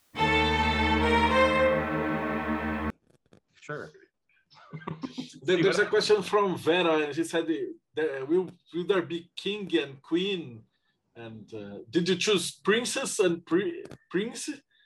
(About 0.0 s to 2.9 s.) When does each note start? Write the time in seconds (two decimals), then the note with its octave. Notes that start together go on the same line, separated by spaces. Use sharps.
0.16 D#2 D#3 A3 A4
1.02 A#4
1.30 C5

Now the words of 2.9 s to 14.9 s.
Sure. There's a question from Vera, and she said, "Will will there be king and queen and uh, did you choose princess and pri- prince?